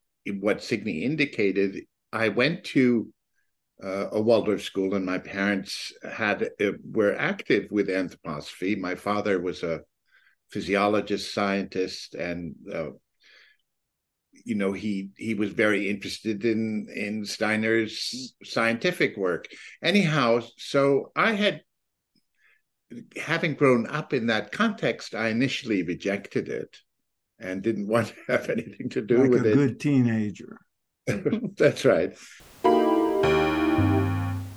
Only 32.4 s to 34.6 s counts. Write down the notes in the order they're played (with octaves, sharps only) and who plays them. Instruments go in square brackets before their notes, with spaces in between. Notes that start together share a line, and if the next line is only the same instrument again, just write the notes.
[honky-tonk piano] A#3 B5 [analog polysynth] D#4 E4 G4 [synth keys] F#4 A4 F5
[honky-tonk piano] D#2
[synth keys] G2 C4